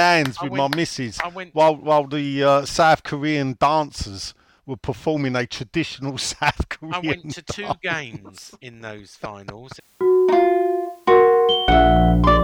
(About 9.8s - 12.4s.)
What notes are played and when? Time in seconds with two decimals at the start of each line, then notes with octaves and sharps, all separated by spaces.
10.01 F#4
10.28 D#4 F4
11.07 F#4 A#4 C6
11.49 G7
11.68 A#1 E5 F#5
12.24 D5 C6